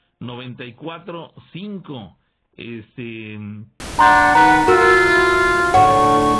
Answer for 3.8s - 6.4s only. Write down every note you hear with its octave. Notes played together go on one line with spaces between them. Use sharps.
D4 F#5 A#5 C6 G6
D#3 B4 A#5
F4 F#4 A#4 E6
E4
D2 A2 C#5 F#5 C#6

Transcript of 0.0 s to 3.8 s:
94.5. Este.